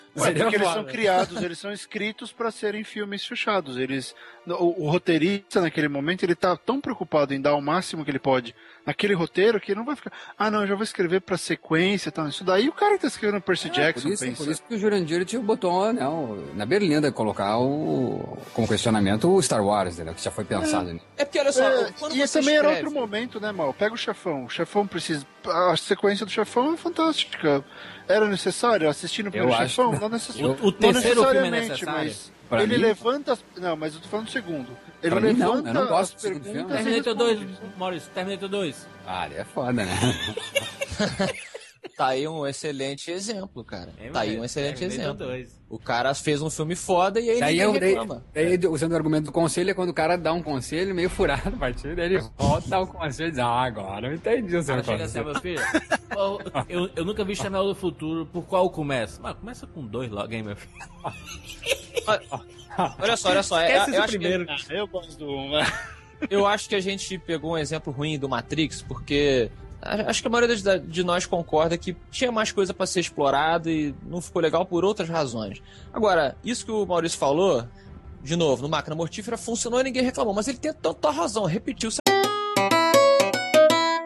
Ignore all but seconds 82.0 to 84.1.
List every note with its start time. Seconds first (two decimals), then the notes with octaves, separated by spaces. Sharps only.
82.07 G4
82.24 G#4
82.56 G3
82.71 E4
82.94 C#5
83.20 G3
83.33 F#5
83.54 D#4
83.70 E4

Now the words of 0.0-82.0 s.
Ué, Seria porque eles são criados, eles são escritos para serem filmes fechados. Eles, o, o roteirista naquele momento ele tá tão preocupado em dar o máximo que ele pode naquele roteiro que não vai ficar. Ah, não, eu já vou escrever para sequência, e tal. Isso daí o cara que tá escrevendo Percy Jackson por, isso, pensa. por isso que o Jurandir te botou né, o- na berlinda colocar o, como questionamento o Star Wars, entendeu? que já foi pensado. né? É porque, olha só, É, quando e você também era escreve- outro momento, né, Mal? Pega o chefão. O chefão precisa. A sequência do chefão é fantástica. Era necessário assistir no primeiro Eu acho- chefão? Não, necess... O terceiro não filme é necessariamente, necessário? mas Pra ele mim? levanta. As... Não, mas eu tô falando do segundo. Ele Pra mim, não, levanta eu não gosto do segundo filme. Terminator 2, responde. Maurício, Terminator 2. Ah, ali é foda, né? Tá aí um excelente exemplo, cara. É, tá aí um excelente Terminator exemplo. 2. O cara fez um filme foda e aí Daí ninguém eu daí, reclama. daí, usando o argumento do conselho, é quando o cara dá um conselho meio furado a partir daí ele volta, dá um conselho e diz, ah, agora eu entendi o seu Cara, chega assim, conselho. meu filho. Eu, eu nunca vi Exterminador do Futuro, por qual começa? Mano, começa com dois logo, hein, meu filho. Olha só, olha só. é- Esquece eu, esse acho que, primeiro. Eu gosto do um, né? eu acho que a gente pegou um exemplo ruim do Matrix, porque acho que a maioria de, de nós concorda que tinha mais coisa pra ser explorado e não ficou legal por outras razões. Agora, isso que o Maurício falou, de novo, no Máquina Mortífera funcionou e ninguém reclamou, mas ele tem tanta razão, repetiu-se